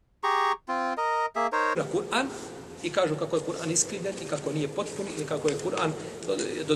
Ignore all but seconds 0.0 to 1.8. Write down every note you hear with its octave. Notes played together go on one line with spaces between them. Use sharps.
G4 G#4 A#5 C#6
C4 F4
A#4 D#5
A#3 G#4 E5
D#4 A#4 C5 C#5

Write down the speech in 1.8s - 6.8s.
na Kur'an i kažu kako je Kur'an iskrivljen i kako nije potpun i kako je Kur'an do,